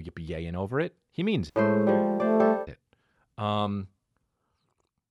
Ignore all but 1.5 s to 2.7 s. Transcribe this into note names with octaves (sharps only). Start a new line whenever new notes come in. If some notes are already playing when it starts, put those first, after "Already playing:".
A2 G#3 A3 C5
F3 G3
A3 C5 D5
G3 G4 A4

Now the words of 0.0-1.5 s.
yippee yaying over it. He means